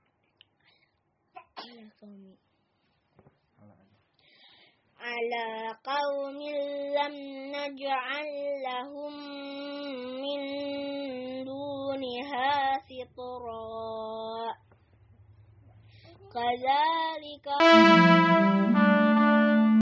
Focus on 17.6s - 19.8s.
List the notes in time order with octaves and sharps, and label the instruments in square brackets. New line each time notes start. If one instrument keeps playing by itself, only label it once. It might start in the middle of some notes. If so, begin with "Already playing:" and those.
Already playing: [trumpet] E4
[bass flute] A3
G3
F3
F3
G3
A#3
[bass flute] A3 [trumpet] D4
[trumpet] D4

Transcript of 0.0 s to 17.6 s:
على قوم على قوم لم نجعل لهم من دونها سطرا كذلك